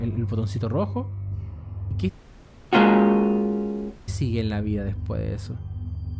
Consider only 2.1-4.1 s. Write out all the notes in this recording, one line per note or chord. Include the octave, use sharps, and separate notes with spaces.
G#3 A#3 C#4 F4 F#4